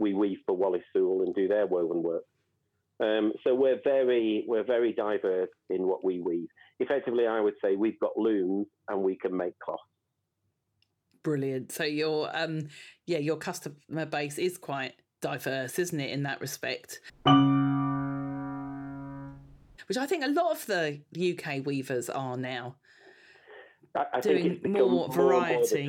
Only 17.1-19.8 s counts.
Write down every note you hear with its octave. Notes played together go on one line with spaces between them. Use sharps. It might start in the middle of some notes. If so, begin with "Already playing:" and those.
C#3 F#5 D6 F#7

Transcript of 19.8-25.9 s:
Which I think a lot of the UK weavers are now. I, I doing think it's more, more variety.